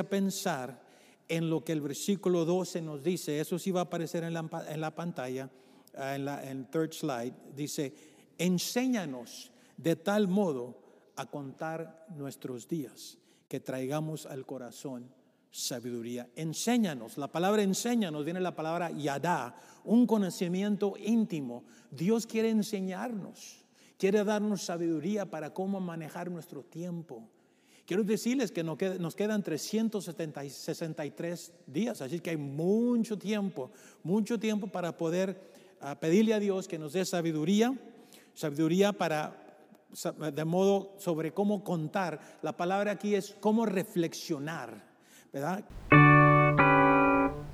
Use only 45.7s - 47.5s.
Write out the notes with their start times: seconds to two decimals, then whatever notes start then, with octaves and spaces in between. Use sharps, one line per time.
45.92 D3 F#4 D5
46.59 C#4 G4 B4